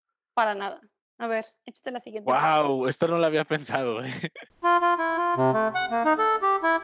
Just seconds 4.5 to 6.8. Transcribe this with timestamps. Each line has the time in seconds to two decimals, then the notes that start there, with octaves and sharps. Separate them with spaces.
4.64 F4
4.81 F4
4.98 E4
5.17 F4
5.36 C3
5.53 A3
5.75 F#5
5.91 A#3
6.05 D#4
6.18 A4
6.42 G4
6.63 E4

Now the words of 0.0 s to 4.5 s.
para nada. A ver, échate la siguiente. Wow, esto no lo había pensado. ¿eh?